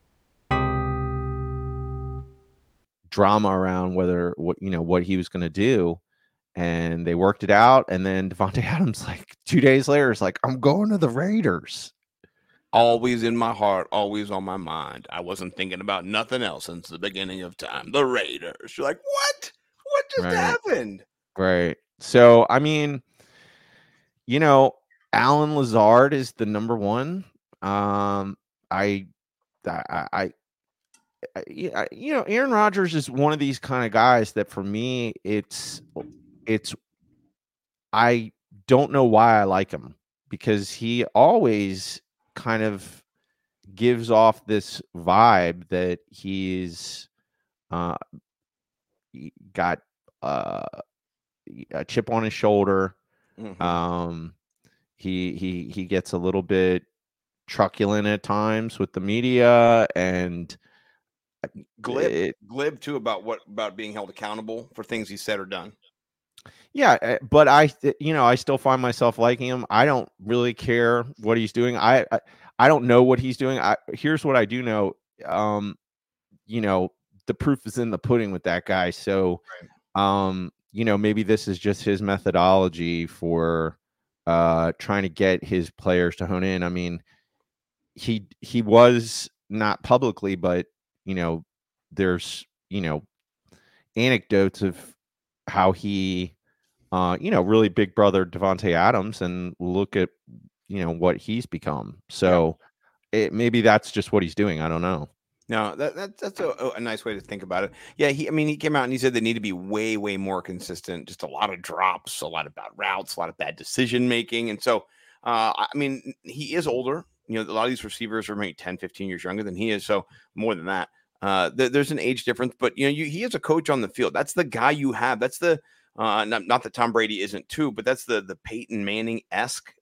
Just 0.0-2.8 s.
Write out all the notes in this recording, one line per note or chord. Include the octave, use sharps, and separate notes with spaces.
C#2 C3 G4 G5 D#6 B6